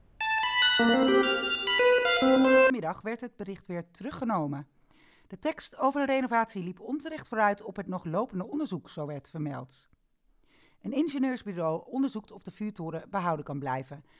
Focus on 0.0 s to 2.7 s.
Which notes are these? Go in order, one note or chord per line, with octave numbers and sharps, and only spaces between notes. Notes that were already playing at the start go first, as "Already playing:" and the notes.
A5
B5
F#6
A#3
C4
G4
F6
B5
B4
F5
C4
C5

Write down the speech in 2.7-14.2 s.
middag, werd het bericht weer teruggenomen. De tekst over de renovatie liep onterecht vooruit op het nog lopende onderzoek, zo werd vermeld. Een ingenieursbureau onderzoekt of de vuurtoren behouden kan blijven.